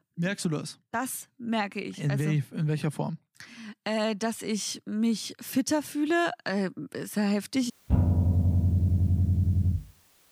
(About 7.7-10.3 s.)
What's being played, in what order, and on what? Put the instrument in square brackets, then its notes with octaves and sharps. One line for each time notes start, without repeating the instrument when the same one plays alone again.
[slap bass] G1 F2 B3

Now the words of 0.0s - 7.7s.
Merkst du das? das merke ich, In, also wel- in welcher Form? Äh, dass ich mich fitter fühle, äh, ist ja heftig.